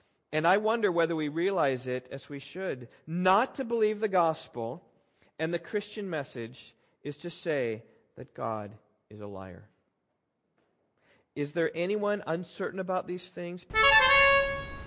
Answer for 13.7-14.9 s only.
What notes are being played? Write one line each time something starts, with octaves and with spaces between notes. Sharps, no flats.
A4
C#5
A5
C5
C#5